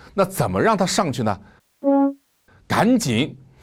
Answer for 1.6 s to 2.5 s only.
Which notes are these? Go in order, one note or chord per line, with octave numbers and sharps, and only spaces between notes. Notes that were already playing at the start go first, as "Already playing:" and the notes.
C#4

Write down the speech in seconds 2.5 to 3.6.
赶紧，